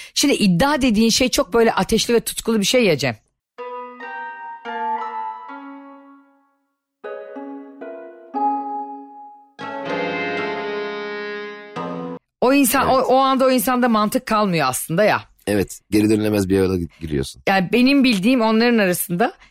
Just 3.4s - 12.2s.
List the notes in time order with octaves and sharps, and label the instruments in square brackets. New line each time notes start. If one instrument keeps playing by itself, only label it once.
[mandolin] B3
G4 A#5
A#3 A5
B5 E6
C#4
[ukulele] G#4 B4 C#5 D#5
C#4
F4 A#4 B4 E5
C#4 G#4 G#5
[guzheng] A3 C#4 G#5
[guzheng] G2 F3 [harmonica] G#3 F4 C5
[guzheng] A3 F5
[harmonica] G#3
[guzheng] F2 B3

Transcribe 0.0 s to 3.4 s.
Şimdi iddia dediğin şey çok böyle ateşli ve tutkulu bir şey ya Cem.